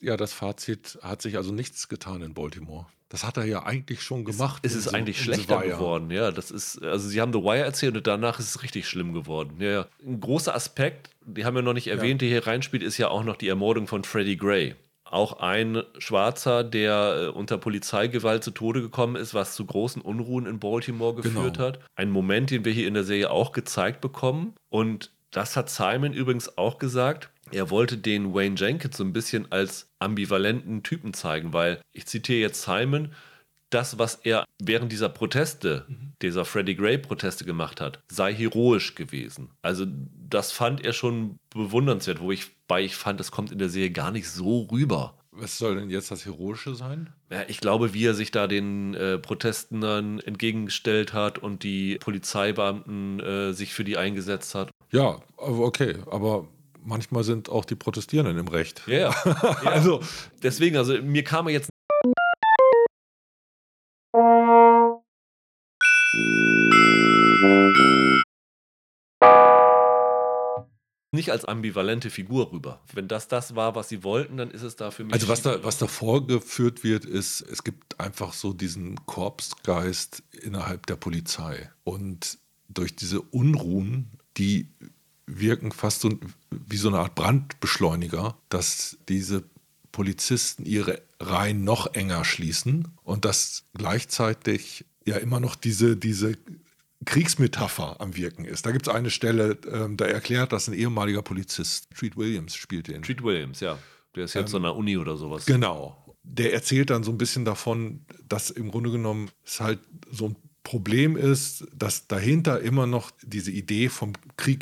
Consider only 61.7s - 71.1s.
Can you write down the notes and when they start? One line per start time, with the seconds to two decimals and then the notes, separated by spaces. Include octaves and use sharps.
61.90 D5
62.04 B3
62.17 F5
62.43 A5
62.59 C5
62.73 A#4
64.16 A#3
65.81 F#6 D7 E7
66.14 A1
66.71 E6 F#6 C7
67.39 G2
67.75 C2 E6 F6 C#7
69.22 B4 D#5 F#5 G#5 B5 D6